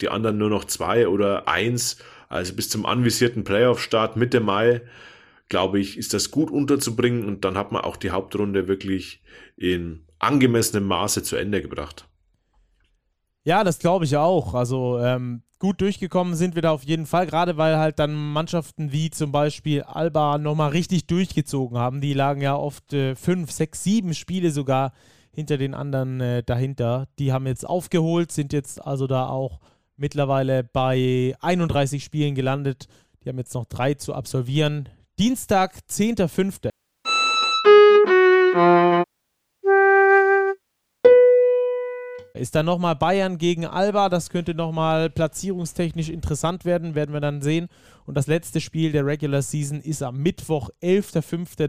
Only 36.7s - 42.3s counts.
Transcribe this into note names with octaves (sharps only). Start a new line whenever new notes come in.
E6
G#4
F#4
F3
G4
B4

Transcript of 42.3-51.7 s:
ist dann nochmal Bayern gegen Alba. Das könnte nochmal platzierungstechnisch interessant werden, werden wir dann sehen. Und das letzte Spiel der Regular Season ist am Mittwoch, 11.05.